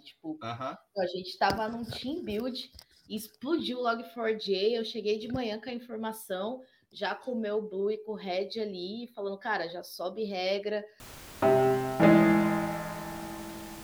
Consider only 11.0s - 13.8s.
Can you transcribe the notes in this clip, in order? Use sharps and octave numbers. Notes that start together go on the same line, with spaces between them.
C3
A1 E3 G#3